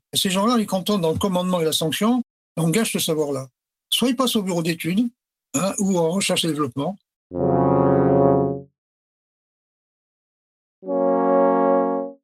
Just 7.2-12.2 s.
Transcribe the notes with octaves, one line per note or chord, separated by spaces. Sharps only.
F2 C#3 F#3
F#3 A#3 C#4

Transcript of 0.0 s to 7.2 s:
Et ces gens-là, ils cantonnent dans le commandement et la sanction, et on gâche ce savoir-là. Soit ils passent au bureau d'études, hein, ou en recherche et développement.